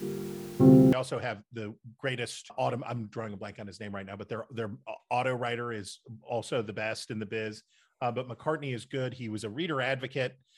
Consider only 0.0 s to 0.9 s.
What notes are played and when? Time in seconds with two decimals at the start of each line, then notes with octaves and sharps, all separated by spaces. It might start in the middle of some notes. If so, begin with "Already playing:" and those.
Already playing: D3 G3 A#3 F4
0.59 D2 C3 G3 C4 F4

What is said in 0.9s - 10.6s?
also have the greatest autumn. I'm drawing a blank on his name right now, but their their auto writer is also the best in the biz. Uh, but McCartney is good. He was a reader advocate.